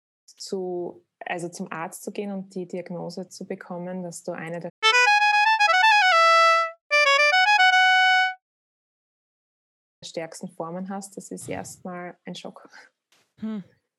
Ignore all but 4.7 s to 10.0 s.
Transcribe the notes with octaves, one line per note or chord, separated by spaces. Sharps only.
A4
B4
G#5
G#5
G#5
A5
G#5
E5
F#5
A5
G#5
F#5
E5
D5
C#5
D5
F#5
G#5
F#5
F#5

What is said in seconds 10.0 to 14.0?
stärksten Formen hast, das ist erstmal ein Schock. Hm.